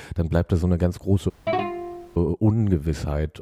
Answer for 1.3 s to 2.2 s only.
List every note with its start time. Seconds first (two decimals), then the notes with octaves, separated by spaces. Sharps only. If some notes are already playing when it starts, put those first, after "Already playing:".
1.47 E4
1.53 F#4
1.59 F4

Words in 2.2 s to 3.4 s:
Ungewissheit.